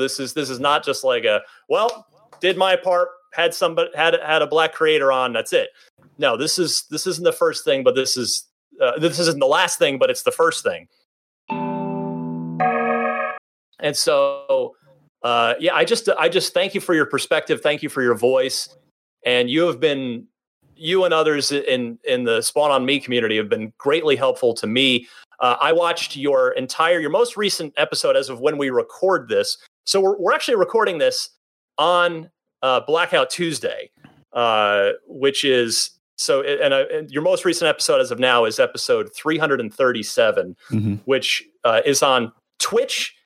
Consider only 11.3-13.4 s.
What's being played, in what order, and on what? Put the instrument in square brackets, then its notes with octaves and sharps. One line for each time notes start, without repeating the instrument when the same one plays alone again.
[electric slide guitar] E2 B3 A5 [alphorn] G3
[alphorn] A#3 [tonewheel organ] C#5 D#5 [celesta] F#5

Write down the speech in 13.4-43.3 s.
And so, uh, yeah, I just I just thank you for your perspective. Thank you for your voice. and you have been you and others in in the Spawn on Me community have been greatly helpful to me. Uh, I watched your entire your most recent episode as of when we record this. So we're we're actually recording this on uh, Blackout Tuesday, uh, which is so. And, uh, and, your most recent episode as of now is episode 337, mm-hmm. which uh, is on Twitch.